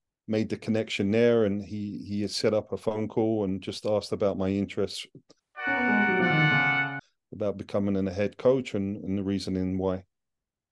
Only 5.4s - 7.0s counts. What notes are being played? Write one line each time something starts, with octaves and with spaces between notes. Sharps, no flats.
F#4 A#4 D5 F#5
C#4
B3
G#3
G3
F#3
F3 F4 A4 D5 F#5
D#3
D3
C#3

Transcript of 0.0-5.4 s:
made the connection there, and he he had set up a phone call and just asked about my interests